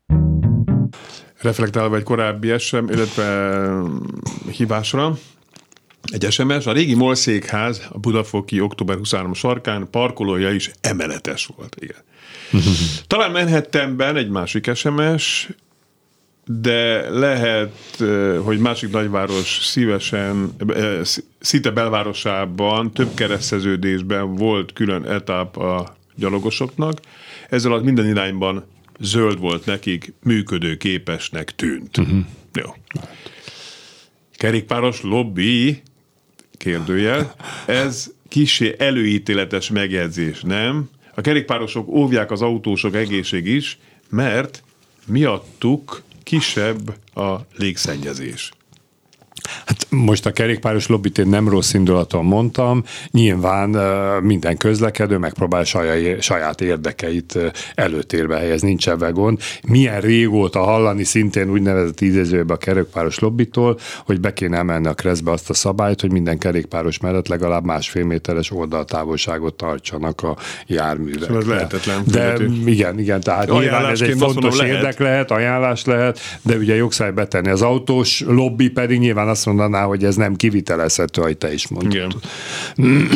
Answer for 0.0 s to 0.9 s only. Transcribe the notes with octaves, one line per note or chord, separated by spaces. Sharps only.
D#2 D#3 F#3
G#1 A#2
A#2 C#3 G3